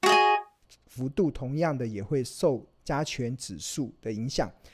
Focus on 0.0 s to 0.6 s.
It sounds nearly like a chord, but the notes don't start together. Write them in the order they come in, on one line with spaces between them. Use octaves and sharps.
F#4 G#4 D#5 G#5